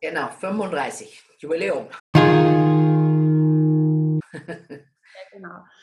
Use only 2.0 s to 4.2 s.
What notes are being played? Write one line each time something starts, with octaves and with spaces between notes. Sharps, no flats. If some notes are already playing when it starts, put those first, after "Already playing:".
D#3 F4 G#4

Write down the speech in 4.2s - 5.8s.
ja, genau.